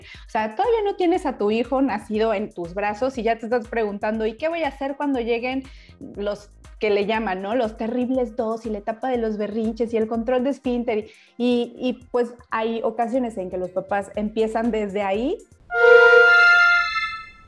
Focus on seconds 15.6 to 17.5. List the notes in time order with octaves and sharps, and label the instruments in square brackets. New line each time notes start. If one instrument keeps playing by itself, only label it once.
[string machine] A#4 B4 [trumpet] F5
[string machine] E6 A6 C7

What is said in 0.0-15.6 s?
O sea, todavía no tienes a tu hijo nacido en tus brazos y ya te estás preguntando, ¿y qué voy a hacer cuando lleguen los que le llaman, ¿no? Los terribles dos y la etapa de los berrinches y el control de esfínter. Y, y pues hay ocasiones en que los papás empiezan desde ahí